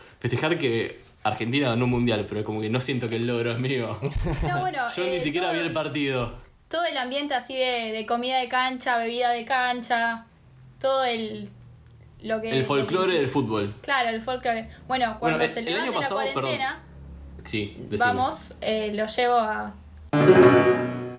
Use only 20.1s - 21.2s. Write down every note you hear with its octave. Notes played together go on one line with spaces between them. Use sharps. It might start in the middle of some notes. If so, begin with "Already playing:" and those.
D3
B2
F#3
F#2
B2